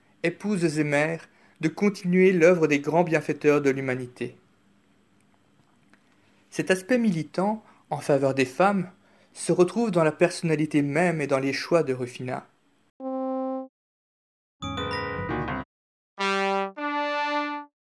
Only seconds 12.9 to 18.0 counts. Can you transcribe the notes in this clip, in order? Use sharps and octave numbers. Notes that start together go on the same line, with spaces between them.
C4
E2 G#2 C#4 D#6 D7
F#1 B4 D#6
B5 A#6 B6
F#1 G#2 F3
C#2 A#2 D3 D#3 F#4
G1 C4
G3
D4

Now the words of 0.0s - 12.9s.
épouses et mères, de continuer l'œuvre des grands bienfaiteurs de l'humanité. Cet aspect militant en faveur des femmes se retrouve dans la personnalité même et dans les choix de Rufina.